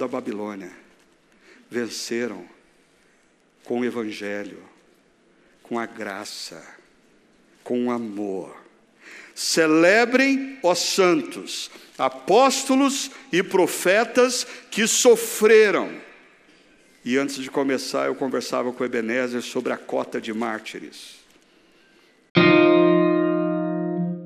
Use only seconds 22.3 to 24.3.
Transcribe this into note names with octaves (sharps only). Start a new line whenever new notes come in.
F3 D#4